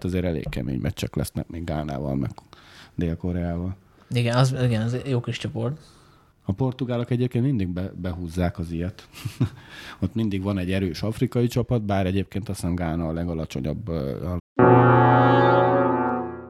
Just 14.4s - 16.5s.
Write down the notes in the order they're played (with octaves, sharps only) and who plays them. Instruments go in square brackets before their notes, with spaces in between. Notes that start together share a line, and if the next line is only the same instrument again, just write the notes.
[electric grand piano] F2 B2 [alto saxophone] C#4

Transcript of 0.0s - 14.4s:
azért elég kemény meccsek lesznek még Gánával, meg Dél-Koreával. Igen, az, igen, az jó kis csoport. A portugálok egyébként mindig be, behúzzák az ilyet. Ott mindig van egy erős afrikai csapat, bár egyébként azt hiszem Gána a legalacsonyabb a